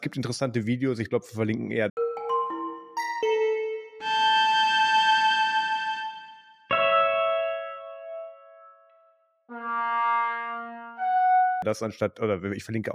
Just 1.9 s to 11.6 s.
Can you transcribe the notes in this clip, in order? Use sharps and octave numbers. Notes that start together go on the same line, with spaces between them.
A#4
G#5
C6
E4
A#5 A#6 B6
A4
A5 G6
C#5 E5
A#3
F#5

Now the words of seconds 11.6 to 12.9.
das anstatt, oder ich verlinke